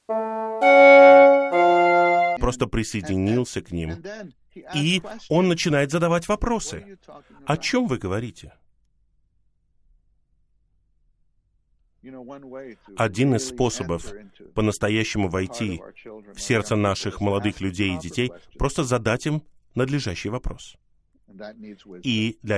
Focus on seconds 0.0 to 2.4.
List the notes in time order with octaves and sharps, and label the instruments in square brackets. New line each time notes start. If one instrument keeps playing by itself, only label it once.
[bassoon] A3
[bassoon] C#4 [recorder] F#5
[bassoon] F3 [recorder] F5